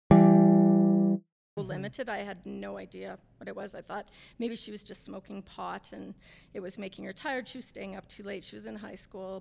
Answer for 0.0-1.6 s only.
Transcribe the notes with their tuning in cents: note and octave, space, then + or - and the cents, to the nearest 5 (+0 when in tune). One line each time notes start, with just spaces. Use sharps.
E3 +25 G3 +0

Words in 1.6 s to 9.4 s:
mm-hmm. limited. I had no idea what it was. I thought maybe she was just smoking pot and it was making her tired. She was staying up too late. She was in high school,